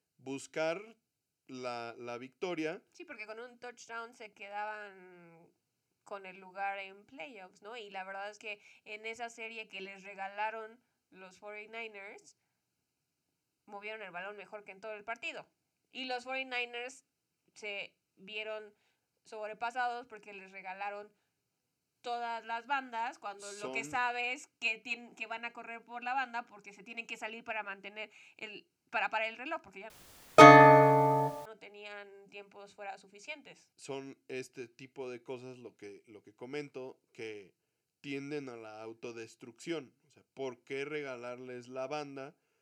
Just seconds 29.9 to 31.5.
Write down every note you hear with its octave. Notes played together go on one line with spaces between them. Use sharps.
C#3 D4 A4 D#5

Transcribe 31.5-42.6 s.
no tenían tiempos fuera suficientes. Son este tipo de cosas lo que lo que comento que tienden a la autodestrucción, o sea, ¿por qué regalarles la banda